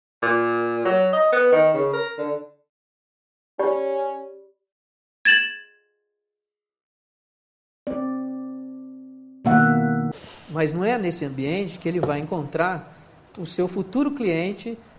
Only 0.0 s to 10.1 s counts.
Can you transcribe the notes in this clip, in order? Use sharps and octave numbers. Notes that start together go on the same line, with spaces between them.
A#2
F#3
D#5
B3
D#3
C#3
A#4
D3
C#4 G4 D5 B5
G#6 A6 E7 F#7
C4 D5
B2 D#3 A#3 E5 F#5